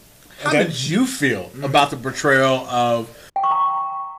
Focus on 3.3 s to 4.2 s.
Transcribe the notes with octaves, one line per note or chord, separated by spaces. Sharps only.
G5
C#6
A#5